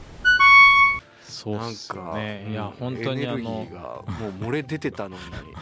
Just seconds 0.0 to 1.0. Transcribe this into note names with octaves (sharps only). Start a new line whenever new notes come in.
F#6
C#6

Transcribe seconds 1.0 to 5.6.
そうなんか、ね、いや本当にエネルギーがもう漏れ出てたのに